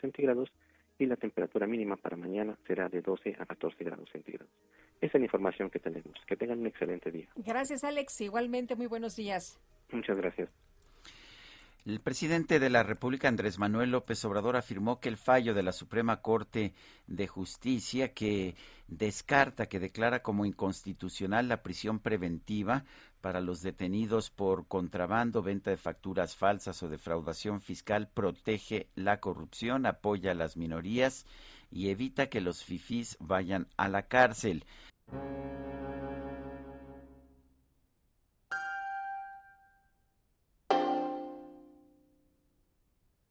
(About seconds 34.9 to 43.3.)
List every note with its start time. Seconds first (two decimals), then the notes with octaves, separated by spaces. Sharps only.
35.07 C2 C#3
38.51 G5 F6 G6
40.70 F3 C4 D4